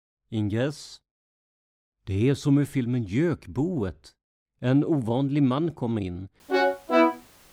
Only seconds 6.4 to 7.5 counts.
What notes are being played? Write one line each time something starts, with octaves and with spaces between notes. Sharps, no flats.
C#4 F#4
B3 E4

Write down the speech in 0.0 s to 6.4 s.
Ingress. Det är som i filmen Gökboet en ovanlig man kommer in.